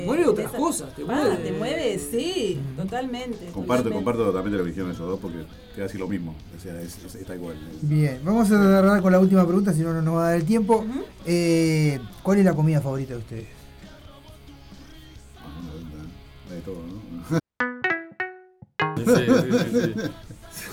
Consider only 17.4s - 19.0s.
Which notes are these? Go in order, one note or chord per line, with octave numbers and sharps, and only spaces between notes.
B3
F#4
E4
F#4
D#3 G#4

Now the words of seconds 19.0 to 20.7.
Sí, sí, sí, sí.